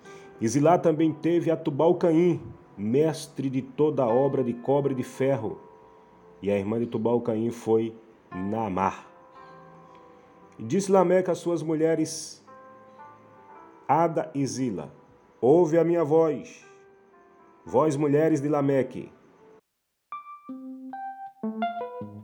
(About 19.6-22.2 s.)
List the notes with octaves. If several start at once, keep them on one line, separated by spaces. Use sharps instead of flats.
D6
C4
G5
A3
F5
B4
G#2